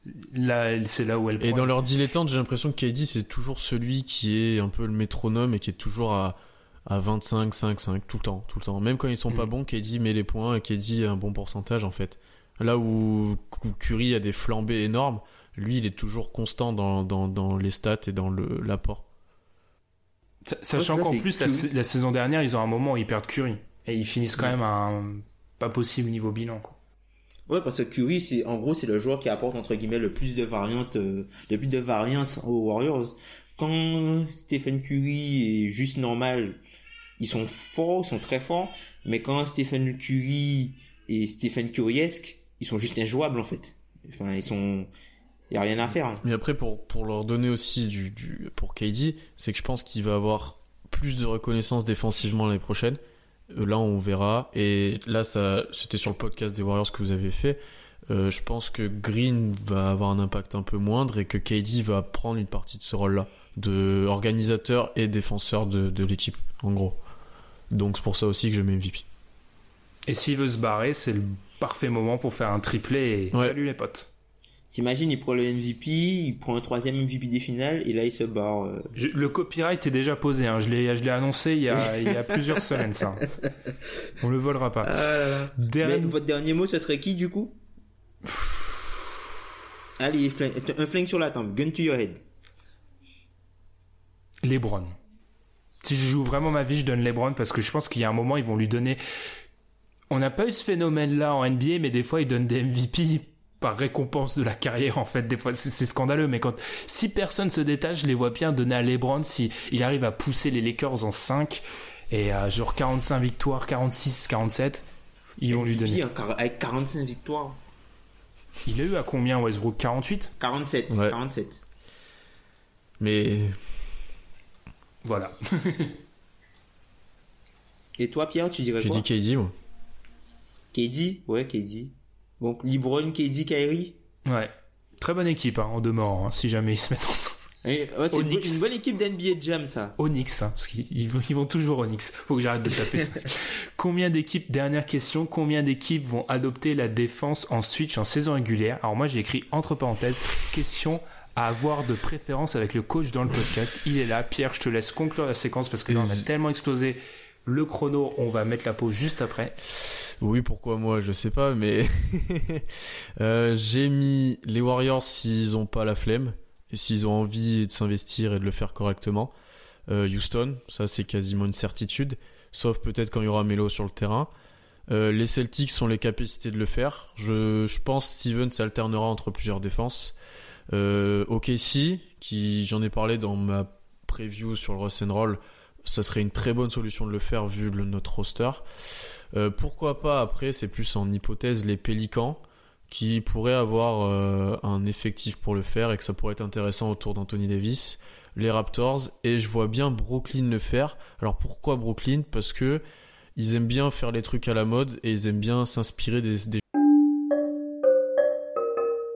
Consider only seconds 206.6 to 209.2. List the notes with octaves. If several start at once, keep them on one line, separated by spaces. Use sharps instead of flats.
D4
D5
C5
D5
A#4
A#4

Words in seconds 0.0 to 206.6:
Là c'est là où elle Et dans leur dilettante, j'ai l'impression que KD, c'est toujours celui qui est un peu le métronome et qui est toujours à, à 25, 5, 5, tout le temps, tout le temps. Même quand ils sont Mm. pas bons, KD met les points et KD a un bon pourcentage, en fait. Là où, où Curry a des flambées énormes, lui, il est toujours constant dans, dans, dans les stats et dans l'apport. Sa- Sachant qu'en plus la, saison dernière ils ont un moment où ils perdent Curry et ils finissent quand même à un pas possible niveau bilan. Quoi. Ouais, parce que Curry, c'est en gros c'est le joueur qui apporte entre guillemets le plus de variantes, euh, le plus de variance aux Warriors. Quand Stephen Curry est juste normal, ils sont forts, ils sont très forts. Mais quand Stephen Curry et Stephen Curryesque, ils sont juste injouables en fait. Enfin, ils sont, y a rien à faire. hein. Mais après, pour, pour leur donner aussi du, du pour KD, c'est que je pense qu'il va avoir plus de reconnaissance défensivement l'année prochaine. Là, on verra. Et là, ça, c'était sur le podcast des Warriors que vous avez fait. Euh, je pense que Green va avoir un impact un peu moindre et que KD va prendre une partie de ce rôle-là de organisateur et défenseur de, de l'équipe, en gros. Donc c'est pour ça aussi que je mets MVP. Et s'il veut se barrer, c'est le parfait moment pour faire un triplé et Ouais. salut les potes. T'imagines, il prend le MVP, il prend un troisième MVP des finales et là il se barre. euh. Je- le copyright est déjà posé, hein. je l'ai je l'ai annoncé il y a, il y a plusieurs semaines ça. On le volera pas. Ah là là. Mais Dernier- votre dernier mot, ce serait qui du coup? Allez, flingue- un flingue sur la tempe, gun to your head. LeBron. Si je joue vraiment ma vie, je donne LeBron parce que je pense qu'il y a un moment, ils vont lui donner. On n'a pas eu ce phénomène-là en NBA, mais des fois, ils donnent des MVP par récompense de la carrière, en fait. Des fois, c'est scandaleux, mais quand, si personne se détache, je les vois bien donner à LeBron si il arrive à pousser les Lakers en 5 et à genre 45 victoires, 46, 47, ils vont lui donner. hein, avec 45 victoires. Il a eu à combien Westbrook? 48 47, Ouais. 47. Mais Voilà. Et toi, Pierre, tu dirais j'ai quoi? dit KD, moi. KD Ouais, KD. Donc, LeBron, KD, Kyrie. Ouais. Très bonne équipe, hein, en demeurant, hein, si jamais ils se mettent ensemble. Ouais, c'est une, bonne équipe d'NBA Jam, ça. Onyx, hein, parce qu'ils ils vont, ils vont toujours Onyx. Faut que j'arrête de taper ça. combien d'équipes, dernière question, combien d'équipes vont adopter la défense en switch en saison régulière? Alors moi j'ai écrit entre parenthèses, question à avoir de préférence avec le coach dans le podcast. Il est là. Pierre, je te laisse conclure la séquence parce que là, on a tellement explosé le chrono. On va mettre la pause juste après. Oui, pourquoi moi, je sais pas, mais euh, j'ai mis les Warriors s'ils ont pas la flemme et s'ils ont envie de s'investir et de le faire correctement. Euh, Houston, ça c'est quasiment une certitude, sauf peut-être quand il y aura Melo sur le terrain. Euh, les Celtics ont les capacités de le faire. Je, je pense Steven s'alternera entre plusieurs défenses. Euh, OKC, qui j'en ai parlé dans ma preview sur le Ross Roll, ça serait une très bonne solution de le faire vu notre roster. Euh, pourquoi pas après, c'est plus en hypothèse les Pélicans qui pourraient avoir euh, un effectif pour le faire et que ça pourrait être intéressant autour d'Anthony Davis, les Raptors et je vois bien Brooklyn le faire. Alors pourquoi Brooklyn? Parce que ils aiment bien faire les trucs à la mode et ils aiment bien s'inspirer des,